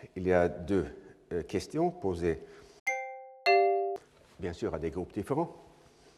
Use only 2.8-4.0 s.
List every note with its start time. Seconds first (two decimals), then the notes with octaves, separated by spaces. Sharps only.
2.87 C5 G5 C7
3.46 G4 D5 F5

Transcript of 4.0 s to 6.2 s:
bien sûr, à des groupes différents,